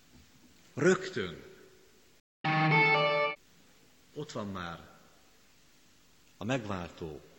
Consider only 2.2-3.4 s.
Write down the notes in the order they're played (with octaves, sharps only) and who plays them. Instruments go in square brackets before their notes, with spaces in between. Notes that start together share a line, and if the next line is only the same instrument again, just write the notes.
[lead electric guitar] D#3
A4
D5